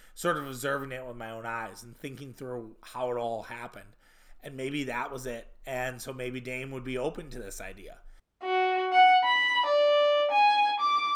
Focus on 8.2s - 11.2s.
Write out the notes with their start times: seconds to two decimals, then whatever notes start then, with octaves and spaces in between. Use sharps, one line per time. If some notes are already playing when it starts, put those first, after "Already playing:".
8.43 F#4
8.93 F#5
9.24 B5
9.66 D5
10.31 G#5
10.79 D6